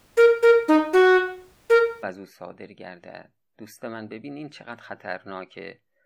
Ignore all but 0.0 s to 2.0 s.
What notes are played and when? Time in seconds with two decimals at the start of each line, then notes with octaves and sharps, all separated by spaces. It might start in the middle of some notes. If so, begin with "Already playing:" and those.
0.17 A#4
0.43 A#4
0.68 D#4
0.93 F#4
1.70 A#4